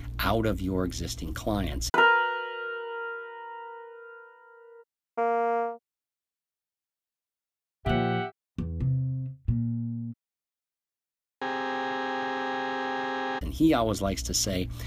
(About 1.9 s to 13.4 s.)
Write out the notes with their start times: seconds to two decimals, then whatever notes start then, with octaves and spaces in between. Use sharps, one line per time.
1.94 A#4 B4
5.17 A#3
7.86 A#2 F3 G4 E5 F#5
8.58 E2
8.80 C3
9.48 A#2
11.42 C4 G4 G#4 G#5 A#5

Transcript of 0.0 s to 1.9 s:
out of your existing clients?